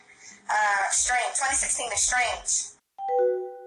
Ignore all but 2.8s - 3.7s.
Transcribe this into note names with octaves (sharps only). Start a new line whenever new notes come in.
G5
B4
F#4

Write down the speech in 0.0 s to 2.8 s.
uh, strange. 2016 is strange.